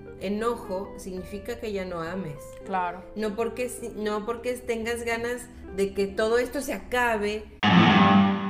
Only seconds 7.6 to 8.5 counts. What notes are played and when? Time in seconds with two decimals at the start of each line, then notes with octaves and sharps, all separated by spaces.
7.64 G#2
7.70 F2
7.77 A2
7.83 E2
7.90 G2